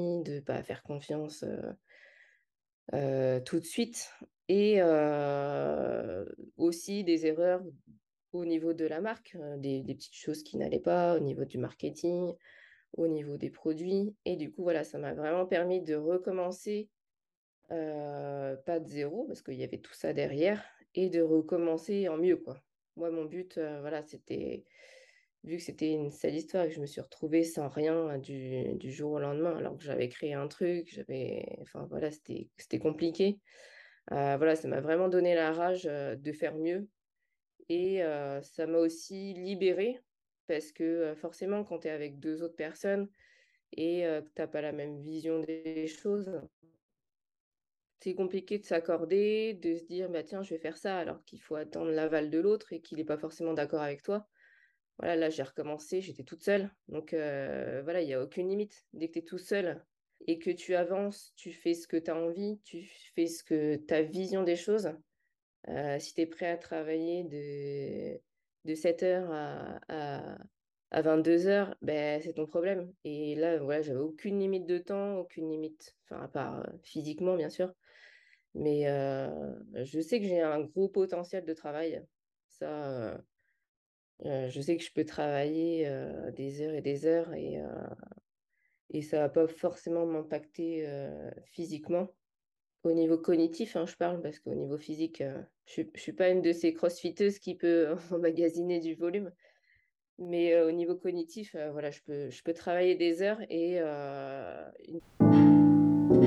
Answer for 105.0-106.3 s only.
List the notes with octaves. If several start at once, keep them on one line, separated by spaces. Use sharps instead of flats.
A2 E3 A3 D4
B2 F#3 A3 C4